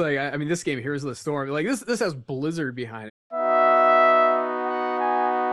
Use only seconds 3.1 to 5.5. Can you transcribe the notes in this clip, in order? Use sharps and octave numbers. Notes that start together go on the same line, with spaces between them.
B3 D#4 F#4 E5
F#5
G#5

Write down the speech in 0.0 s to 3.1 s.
like I mean, this game Heroes of the Storm, like this this has Blizzard behind